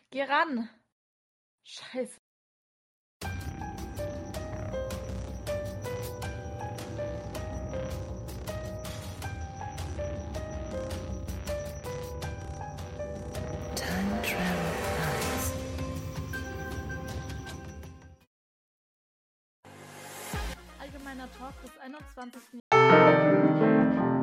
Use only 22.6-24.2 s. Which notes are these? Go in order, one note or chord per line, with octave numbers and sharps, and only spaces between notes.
C3 A4
F3 C4 D#4 A#4
D#3 D5
G3 D4
D#3
A3 C4
F2
C3 F3